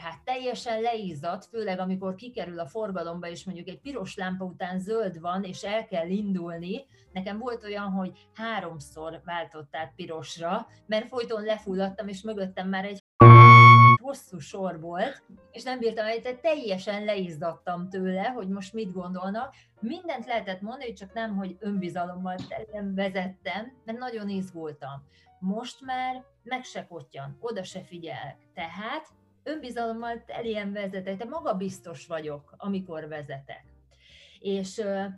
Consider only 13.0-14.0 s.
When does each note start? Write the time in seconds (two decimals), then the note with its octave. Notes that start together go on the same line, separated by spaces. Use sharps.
13.21 A#2 C#6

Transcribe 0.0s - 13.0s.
Hát teljesen leizzadt, főleg amikor kikerül a forgalomba, és mondjuk egy piros lámpa után zöld van, és el kell indulni. Nekem volt olyan, hogy háromszor váltott át pirosra, mert folyton lefulladtam, és mögöttem már egy